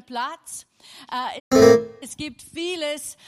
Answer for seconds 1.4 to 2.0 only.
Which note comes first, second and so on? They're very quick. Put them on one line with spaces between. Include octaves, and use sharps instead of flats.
C4 A3 A2 A#3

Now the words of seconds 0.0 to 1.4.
Platz. Äh,